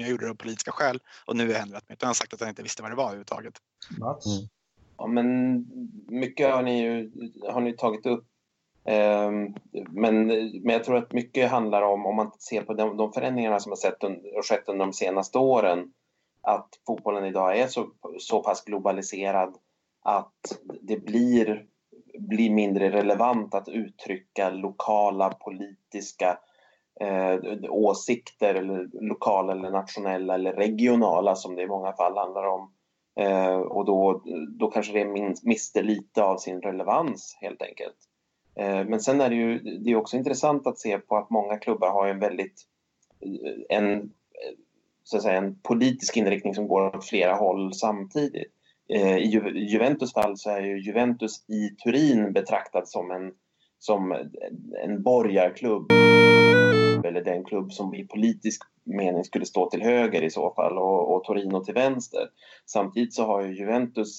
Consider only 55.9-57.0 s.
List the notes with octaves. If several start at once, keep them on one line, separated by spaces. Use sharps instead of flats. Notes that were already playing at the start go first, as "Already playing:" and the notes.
Already playing: A#2 F#3 A#3 D4 A#4
B4
A4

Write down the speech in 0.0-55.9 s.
jag gjorde det av politiska skäl och nu har jag ändrat mig. Utan han har sagt att han inte visste vad det var överhuvudtaget. Mats? Mm. Ja, men mycket har ni ju har ni tagit upp. Um, men, men jag tror att mycket handlar om, om man ser på de, de förändringarna som har sett under, skett under de senaste åren, att fotbollen idag är så, så pass globaliserad att det blir, blir mindre relevant att uttrycka lokala politiska eh, åsikter, eller lokala, eller nationella eller regionala som det i många fall handlar om. Eh, och då, då kanske det mister lite av sin relevans helt enkelt. Eh, men sen är det ju det är också intressant att se på att många klubbar har en väldigt en, så att säga, en politisk inriktning som går åt flera håll samtidigt. Eh, I Juventus fall så är ju Juventus i Turin betraktad som en som en borgarklubb